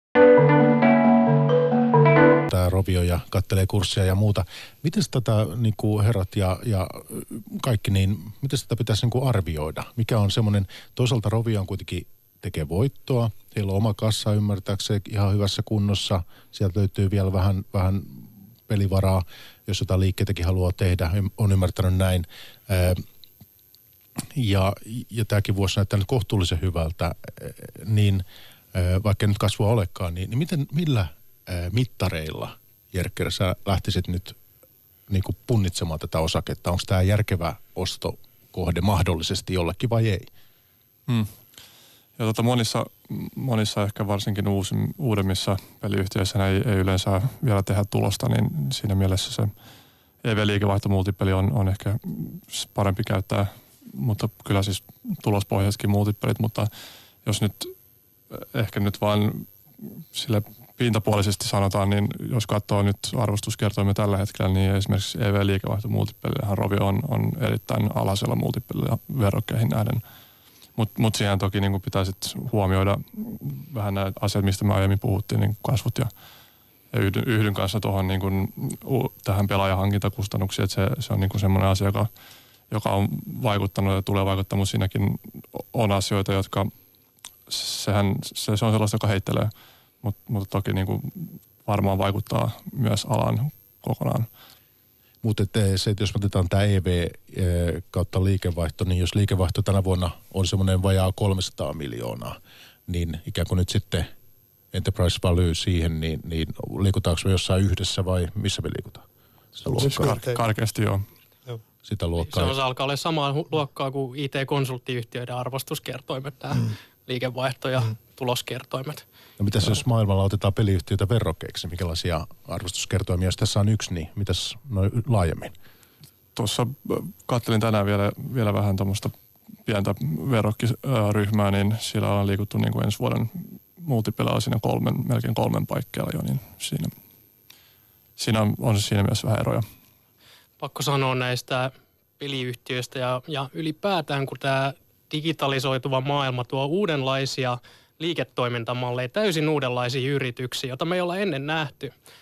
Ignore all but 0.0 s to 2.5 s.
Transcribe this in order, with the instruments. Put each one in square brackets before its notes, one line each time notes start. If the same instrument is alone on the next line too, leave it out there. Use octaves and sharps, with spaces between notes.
[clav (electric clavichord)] B3 D4 [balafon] B4
[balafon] D3
[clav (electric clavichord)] B3 D4
[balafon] A#3
[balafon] A#3 [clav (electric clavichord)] C#4 E4
[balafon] A#3
D3
B4
A#3
D3
[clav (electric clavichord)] E4
[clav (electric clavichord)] B3 D4 [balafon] E4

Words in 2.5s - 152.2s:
tämä Rovio ja kattelee kurssia ja muuta, miten tätä niin kuin herrat ja, ja kaikki, niin miten sitä pitäisi niin kuin arvioida? Mikä on semmoinen, toisaalta Rovio on kuitenkin tekee voittoa, heillä on oma kassa ymmärtääkseen ihan hyvässä kunnossa, sieltä löytyy vielä vähän, vähän pelivaraa, jos jotain liikkeitäkin haluaa tehdä, on ymmärtänyt näin. Ja, ja tämäkin vuosi näyttää nyt kohtuullisen hyvältä, niin vaikka nyt kasvua olekaan, niin, niin miten, millä mittareilla, Jerker, sä lähtisit nyt niin kuin punnitsemaan tätä osaketta? Onko tämä järkevä ostokohde mahdollisesti jollekin vai ei? Hmm. Ja tota monissa, monissa ehkä varsinkin uusi, uudemmissa peliyhtiöissä ei, ei yleensä vielä tehdä tulosta, niin siinä mielessä se EV-liikevaihtomultipeli on, on ehkä parempi käyttää, mutta kyllä siis tulospohjaisetkin multipelit, mutta jos nyt ehkä nyt vaan sille pintapuolisesti sanotaan, niin jos katsoo nyt arvostuskertoimia tällä hetkellä, niin esimerkiksi EV-liikevaihtomultipelillähän Rovi on, on erittäin alhaisella multipelillä verrokkeihin näiden– mutta mut siihen toki niin pitää sit huomioida vähän näitä asiat, mistä me aiemmin puhuttiin, niin kasvut ja, ja yhdyn, yhdyn kanssa tuohon niin tähän pelaajahankintakustannuksiin, että se, se on niin semmoinen asia, joka, joka on vaikuttanut ja tulee vaikuttamaan, siinäkin on asioita, jotka sehän se, se on sellaista, joka heittelee, Mut, mutta toki niin kuin varmaan vaikuttaa myös alan kokonaan. Mutta se, että jos otetaan tämä EV e, kautta liikevaihto, niin jos liikevaihto tänä vuonna on semmoinen vajaa 300 miljoonaa, niin ikään kuin nyt sitten enterprise value siihen, niin, niin liikutaanko me jossain yhdessä vai missä me liikutaan? Sitä luokkaa. Kar- karkeasti joo. Sitä luokkaa. Se on, alkaa olla samaa luokkaa kuin IT-konsulttiyhtiöiden arvostuskertoimet, nämä mm. Liikevaihto- ja mm. tuloskertoimet. No mitäs jos maailmalla otetaan peliyhtiöitä verrokeiksi, mikälaisia arvostuskertoimia, jos tässä on yksi, niin mitäs noin laajemmin? Tuossa kattelin tänään vielä, vielä vähän tuommoista pientä verrokkiryhmää, niin siellä on liikuttu niin kuin ensi vuoden multipelaa siinä kolmen, melkein kolmen paikkeilla jo, niin siinä, siinä on, on siinä myös vähän eroja. Pakko sanoa näistä peliyhtiöistä ja, ja ylipäätään, kun tämä digitalisoituva maailma tuo uudenlaisia liiketoimintamalleja, täysin uudenlaisia yrityksiä, joita me ei olla ennen nähty,